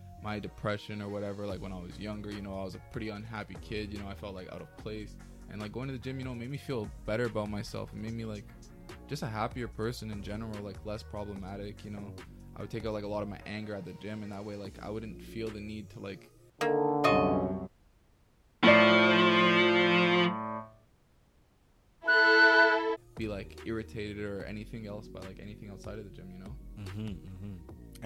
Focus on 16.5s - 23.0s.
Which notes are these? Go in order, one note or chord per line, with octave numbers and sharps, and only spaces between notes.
D3 D#3 A#3 A4
C2 F#2 B2 C#4 F4 F#4 D#5
A2 F3 D5
E4 A4 F#6